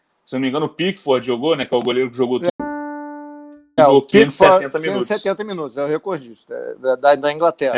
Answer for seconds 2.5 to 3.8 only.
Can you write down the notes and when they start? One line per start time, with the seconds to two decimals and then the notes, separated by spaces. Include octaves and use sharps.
2.60 D4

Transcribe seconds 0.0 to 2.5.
Se não me engano, o Pickford jogou, né, que é o goleiro que jogou tudo,